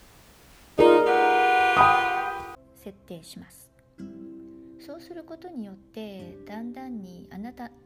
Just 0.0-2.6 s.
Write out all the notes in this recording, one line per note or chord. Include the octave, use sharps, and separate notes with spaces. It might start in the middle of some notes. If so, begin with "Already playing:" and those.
D#4 F4 G#4 A#4 D5
F4 G4 B4 F#5
G5 B5 D#6